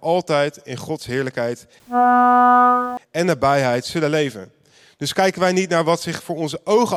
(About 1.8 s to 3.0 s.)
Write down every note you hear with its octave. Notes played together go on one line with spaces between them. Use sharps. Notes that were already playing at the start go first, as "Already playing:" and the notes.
B3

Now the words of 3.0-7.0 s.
en nabijheid zullen leven. Dus kijken wij niet naar wat zich voor onze ogen